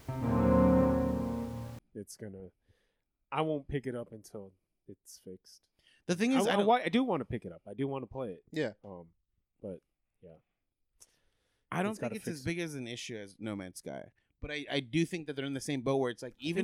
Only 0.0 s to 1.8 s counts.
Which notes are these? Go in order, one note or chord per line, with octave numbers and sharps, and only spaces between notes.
C3
D#2 A#2 D3 F#3 C4